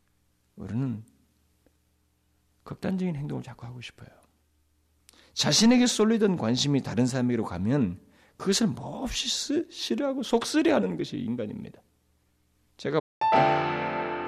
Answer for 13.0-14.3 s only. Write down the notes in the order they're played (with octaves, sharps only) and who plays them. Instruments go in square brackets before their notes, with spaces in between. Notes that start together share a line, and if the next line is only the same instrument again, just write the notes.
[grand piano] A5
[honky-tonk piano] F1 F2 D3 F3 [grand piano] E5 G5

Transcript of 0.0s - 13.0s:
우리는 극단적인 행동을 자꾸 하고 싶어요. 자신에게 쏠리던 관심이 다른 사람에게로 가면 그것을 몹시 싫어하고 속쓰려하는 것이 인간입니다. 제가